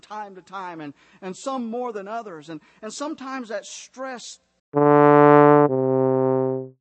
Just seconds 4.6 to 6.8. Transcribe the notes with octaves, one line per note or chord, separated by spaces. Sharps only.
D3
C3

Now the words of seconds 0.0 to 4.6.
time to time, and, and some more than others. And, and sometimes that stress